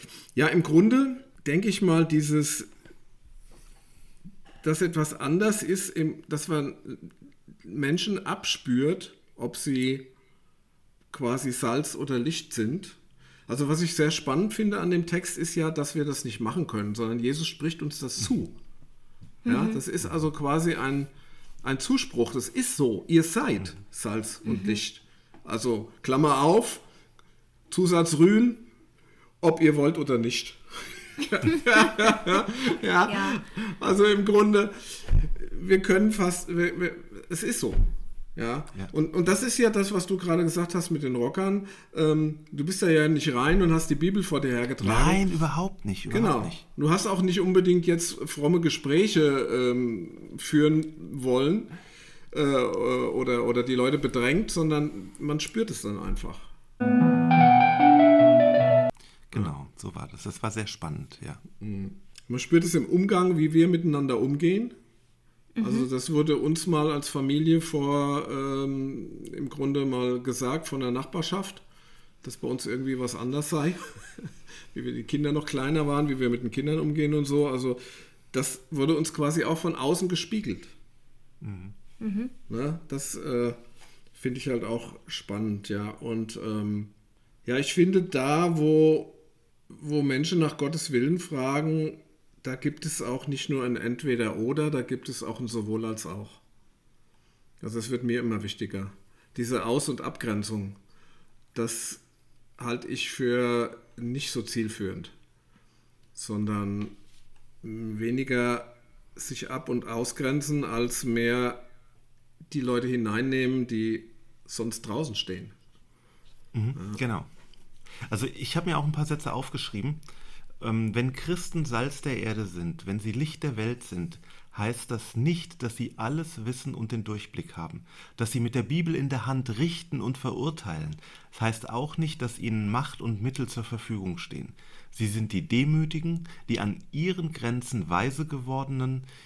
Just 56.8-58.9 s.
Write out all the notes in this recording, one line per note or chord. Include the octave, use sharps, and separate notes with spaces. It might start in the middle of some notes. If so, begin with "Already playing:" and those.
Already playing: A2 B3
E3
G5
B2 F#5
G5
D4 F#5
E5
B2 E5
D5
D5
B2 E5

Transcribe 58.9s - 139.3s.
Genau, so war das. Das war sehr spannend, ja. Man spürt es im Umgang, wie wir miteinander umgehen. Also das wurde uns mal als Familie vor ähm, im Grunde mal gesagt von der Nachbarschaft, dass bei uns irgendwie was anders sei, wie wir die Kinder noch kleiner waren, wie wir mit den Kindern umgehen und so. Also das wurde uns quasi auch von außen gespiegelt. Ne? Das äh, finde ich halt auch spannend, ja. Und ähm, ja, ich finde da, wo, wo Menschen nach Gottes Willen fragen, da gibt es auch nicht nur ein Entweder-Oder, da gibt es auch ein Sowohl als auch. Also es wird mir immer wichtiger. Diese Aus- und Abgrenzung, das halte ich für nicht so zielführend, sondern weniger sich ab- und ausgrenzen, als mehr die Leute hineinnehmen, die sonst draußen stehen. Mhm, Genau. Also ich habe mir auch ein paar Sätze aufgeschrieben. Ähm, wenn Christen Salz der Erde sind, wenn sie Licht der Welt sind, heißt das nicht, dass sie alles wissen und den Durchblick haben, dass sie mit der Bibel in der Hand richten und verurteilen. Das heißt auch nicht, dass ihnen Macht und Mittel zur Verfügung stehen. Sie sind die Demütigen, die an ihren Grenzen weise gewordenen,